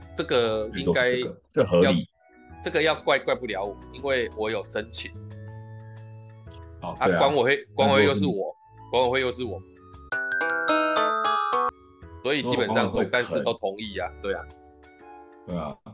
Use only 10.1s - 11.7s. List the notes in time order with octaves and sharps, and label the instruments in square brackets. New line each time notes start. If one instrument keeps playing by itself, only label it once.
[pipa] C3 [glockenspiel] F#6
[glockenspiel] G6
[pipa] E3
[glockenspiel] F6
[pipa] D#4 [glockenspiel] E6
[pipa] A3 [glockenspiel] D#6
[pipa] G#4 [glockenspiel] D6
[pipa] B3 [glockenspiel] C#6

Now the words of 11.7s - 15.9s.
所以基本上总干事都同意啊，对啊，对啊。